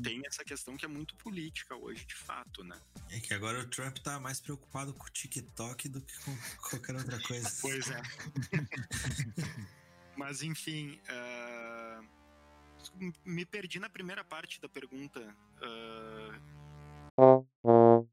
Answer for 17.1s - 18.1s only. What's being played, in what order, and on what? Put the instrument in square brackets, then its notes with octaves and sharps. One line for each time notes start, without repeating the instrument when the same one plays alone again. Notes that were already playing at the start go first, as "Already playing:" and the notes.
[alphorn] C3
A#2